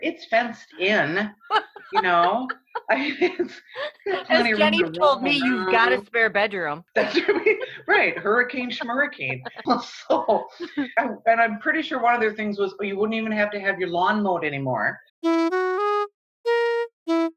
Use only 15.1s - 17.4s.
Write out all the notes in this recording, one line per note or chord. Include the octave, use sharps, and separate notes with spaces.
E4
F#4
G#4
A#4
E4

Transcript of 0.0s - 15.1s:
It's fenced in. You know. I, As Jenny told me, you've got a spare bedroom. That's right. right. Hurricane schmurricane. so, and I'm pretty sure one of their things was oh, you wouldn't even have to have your lawn mowed anymore.